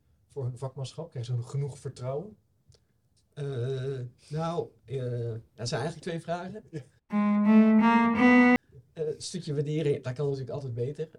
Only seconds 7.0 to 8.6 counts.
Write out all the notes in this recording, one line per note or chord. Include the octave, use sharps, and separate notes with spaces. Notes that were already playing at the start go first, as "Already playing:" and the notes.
G#3
A3
A#3
B3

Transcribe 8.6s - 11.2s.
Eh, een stukje waardering, dat kan natuurlijk altijd beter.